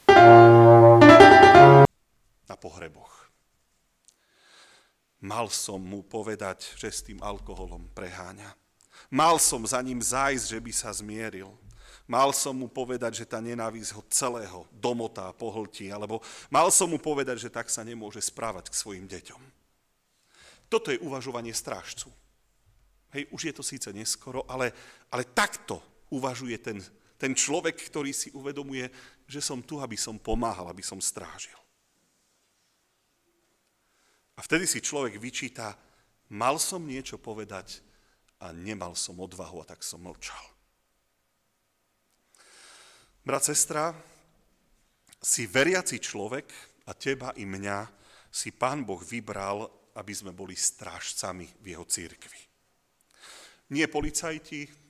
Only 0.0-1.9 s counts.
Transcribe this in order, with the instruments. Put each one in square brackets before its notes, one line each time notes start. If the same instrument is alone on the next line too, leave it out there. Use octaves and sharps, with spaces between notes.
[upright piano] G4
[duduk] A#2 [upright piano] F4
[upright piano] D4
E4
G4
G4
G4
[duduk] C#3 [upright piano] F4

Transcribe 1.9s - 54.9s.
na pohreboch. Mal som mu povedať, že s tým alkoholom preháňa. Mal som za ním zájsť, že by sa zmieril. Mal som mu povedať, že tá nenávisť ho celého domotá, pohltí, alebo mal som mu povedať, že tak sa nemôže správať k svojim deťom. Toto je uvažovanie strážcu. Hej, už je to síce neskoro, ale, ale takto uvažuje ten, ten človek, ktorý si uvedomuje, že som tu, aby som pomáhal, aby som strážil. A vtedy si človek vyčíta, mal som niečo povedať a nemal som odvahu a tak som mlčal. Brat, sestra, si veriaci človek a teba i mňa si Pán Boh vybral, aby sme boli strážcami v jeho církvi. Nie policajti,